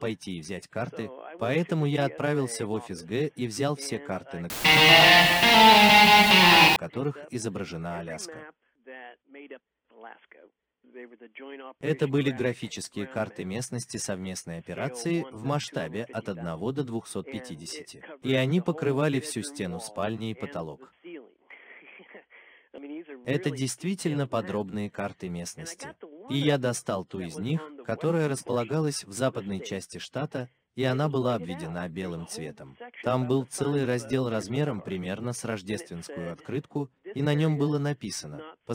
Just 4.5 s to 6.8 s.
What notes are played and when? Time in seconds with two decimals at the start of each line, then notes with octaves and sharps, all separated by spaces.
4.65 D#3
4.78 D#3
4.88 E3
5.00 F3
5.43 A#3
5.54 A3
5.72 G#3
5.89 G#3
6.07 G#3
6.31 F#3
6.42 F3
6.52 E3
6.60 D#3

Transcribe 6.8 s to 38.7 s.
которых изображена Аляска. Это были графические карты местности совместной операции в масштабе от 1 до 250, и они покрывали всю стену спальни и потолок. Это действительно подробные карты местности. И я достал ту из них, которая располагалась в западной части штата, и она была обведена белым цветом. Там был целый раздел размером примерно с рождественскую открытку, и на нем было написано, по